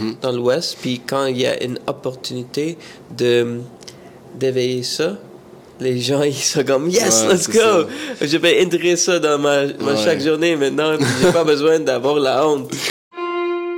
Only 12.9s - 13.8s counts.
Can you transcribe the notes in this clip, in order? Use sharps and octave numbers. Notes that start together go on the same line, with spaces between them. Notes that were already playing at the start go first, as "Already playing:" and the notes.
F4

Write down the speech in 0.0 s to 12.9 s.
dans l'Ouest. Puis quand il y a une opportunité de d'éveiller ça, les gens ils sont comme yes Ouais, let's go je vais intégrer ça dans ma, ma Ouais. chaque journée maintenant j'ai pas besoin d'avoir la honte